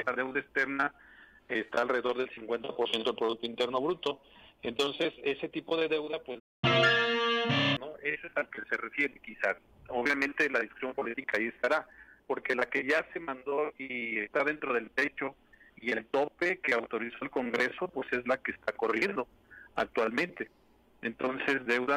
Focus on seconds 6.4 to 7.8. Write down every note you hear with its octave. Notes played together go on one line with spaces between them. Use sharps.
C3 A#3 F4 E5
F6 G#6 A6
C#3 D5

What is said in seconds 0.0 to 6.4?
la deuda externa está alrededor del 50% del Producto Interno Bruto. Entonces, ese tipo de deuda, pues